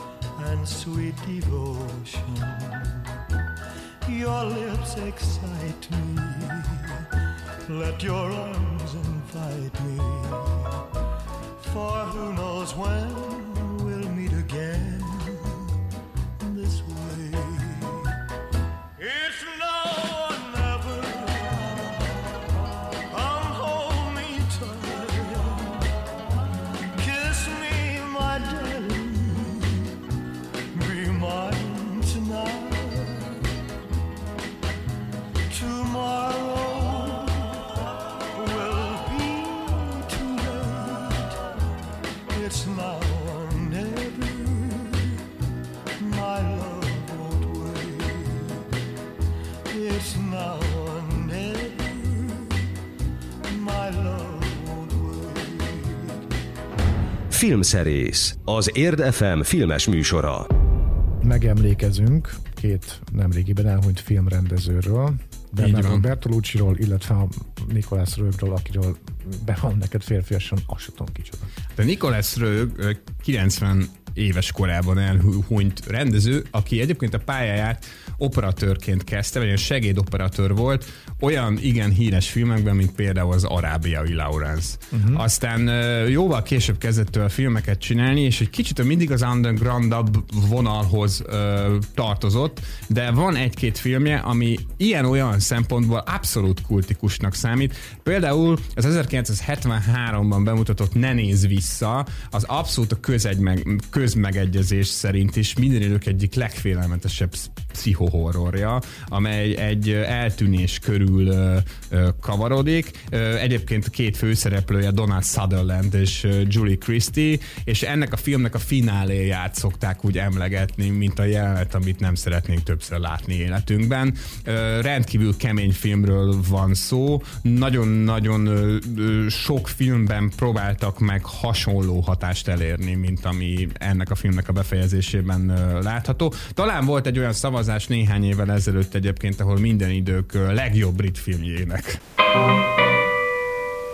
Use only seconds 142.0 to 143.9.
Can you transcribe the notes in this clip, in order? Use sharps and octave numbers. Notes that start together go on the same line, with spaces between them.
C5 D#5
B2 G3
C5 D#5
B1 B4 D5